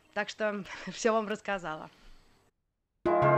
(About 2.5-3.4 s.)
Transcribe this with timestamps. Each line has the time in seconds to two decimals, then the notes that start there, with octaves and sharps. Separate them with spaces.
3.06 D#3 G#3 E4 F4
3.22 C#3 G#3 A#3 C5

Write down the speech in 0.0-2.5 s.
так что все вам рассказала.